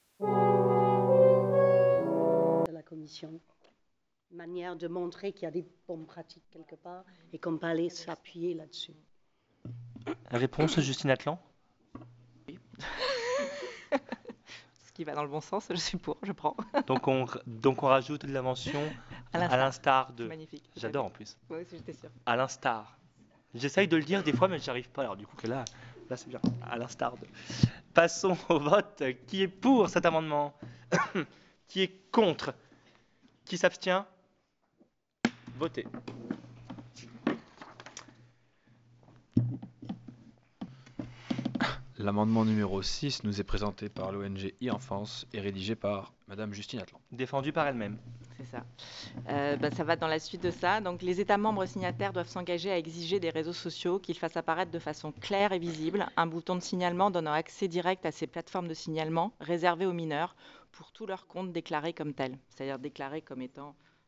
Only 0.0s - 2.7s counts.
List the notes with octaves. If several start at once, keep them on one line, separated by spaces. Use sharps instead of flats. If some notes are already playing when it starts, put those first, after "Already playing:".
B2 G3 G#4
G#4
C5
C#5
E2 C#3 E3 G3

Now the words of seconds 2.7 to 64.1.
de la Commission. Une manière de montrer qu'il y a des bonnes pratiques quelque part et qu'on peut aller s'appuyer là-dessus. Réponse, Justine Atlan Ce qui va dans le bon sens, je suis pour, je prends. donc on, donc on rajoute la mention À l'instar. de. Magnifique. J'adore en plus. Oui, j'étais sûre. À l'instar. J'essaye de le dire des fois, mais j'y arrive pas. Alors du coup que là, là c'est bien. À l'instar de. Passons au vote. Qui est pour cet amendement? Qui est contre? Qui s'abstient? Votez. L'amendement numéro 6 nous est présenté par l'ONG e-enfance et rédigé par Madame Justine Atlan. Défendu par elle-même. C'est ça. Euh, bah, ça va dans la suite de ça. Donc, les États membres signataires doivent s'engager à exiger des réseaux sociaux qu'ils fassent apparaître de façon claire et visible un bouton de signalement donnant accès direct à ces plateformes de signalement réservées aux mineurs pour tous leurs comptes déclarés comme tels, c'est-à-dire déclarés comme étant